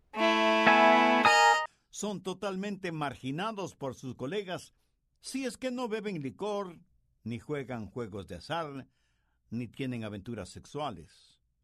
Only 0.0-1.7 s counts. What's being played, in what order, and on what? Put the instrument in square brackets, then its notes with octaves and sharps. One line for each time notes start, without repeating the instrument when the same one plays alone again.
[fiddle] A3 E4
[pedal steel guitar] B3 E5 G#5
[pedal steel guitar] A#4 G#5 D#6 [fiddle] D#5 A#5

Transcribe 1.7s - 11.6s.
son totalmente marginados por sus colegas si es que no beben licor, ni juegan juegos de azar, ni tienen aventuras sexuales.